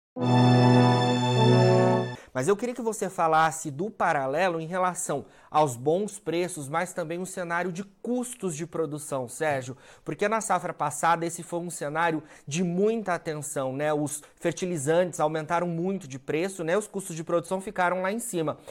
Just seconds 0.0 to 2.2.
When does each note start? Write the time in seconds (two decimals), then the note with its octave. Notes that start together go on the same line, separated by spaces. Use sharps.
0.18 B2 E3 G3 B3 A5 A6
1.36 F#3 A3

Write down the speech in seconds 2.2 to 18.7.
Mas eu queria que você falasse do paralelo em relação aos bons preços, mas também um cenário de custos de produção, Sérgio, porque na safra passada esse foi um cenário de muita atenção, né? Os fertilizantes aumentaram muito de preço, né? Os custos de produção ficaram lá em cima.